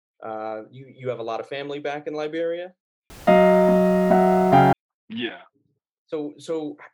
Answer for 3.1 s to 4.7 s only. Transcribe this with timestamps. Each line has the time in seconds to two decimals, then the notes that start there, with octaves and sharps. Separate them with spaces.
3.27 F#3 D#5 F5
3.68 F#3
4.10 F#3 E5 F#5
4.52 C#3 F5 G5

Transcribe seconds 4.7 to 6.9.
Yeah. So so